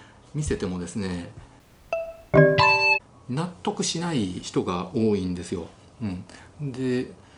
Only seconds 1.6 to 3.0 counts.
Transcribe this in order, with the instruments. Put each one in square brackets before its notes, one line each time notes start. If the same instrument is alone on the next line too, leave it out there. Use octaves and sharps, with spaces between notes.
[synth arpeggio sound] E5
[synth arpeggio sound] D3 D#3 C4 [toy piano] G4 D5
[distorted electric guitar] A5 [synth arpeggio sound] B5 C6 A6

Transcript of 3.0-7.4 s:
納得しない人が多いんですよ。うん、で